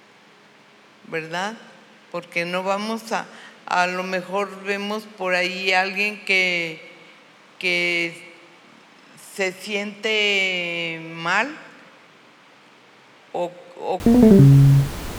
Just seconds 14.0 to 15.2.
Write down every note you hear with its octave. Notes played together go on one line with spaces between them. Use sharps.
A#3
B3
A3
G3
C#3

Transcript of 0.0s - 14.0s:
¿Verdad? Porque no vamos a, a lo mejor vemos por ahí alguien que, que se siente mal o,